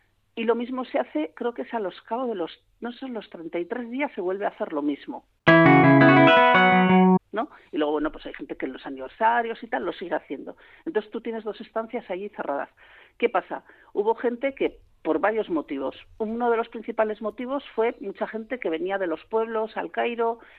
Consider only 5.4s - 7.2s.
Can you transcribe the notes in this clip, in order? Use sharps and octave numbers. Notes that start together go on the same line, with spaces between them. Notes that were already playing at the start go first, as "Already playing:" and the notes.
E3 E4
C#3 F#4
C#3 E4
B3 E4
F#4
B3 E4
B4 E5
B3
F#3 C#5 F#5
F#3
F#3